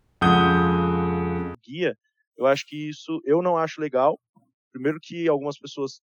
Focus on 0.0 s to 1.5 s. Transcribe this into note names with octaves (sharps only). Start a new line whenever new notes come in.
F2 C#3 G#3 F#5 D#6 G6